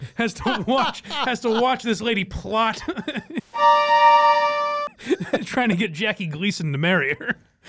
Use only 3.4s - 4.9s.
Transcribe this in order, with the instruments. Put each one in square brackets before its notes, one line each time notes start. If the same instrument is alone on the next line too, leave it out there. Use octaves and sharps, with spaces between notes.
[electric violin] D5 D6 [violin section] A#5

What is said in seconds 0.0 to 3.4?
has to watch has to watch this lady plot,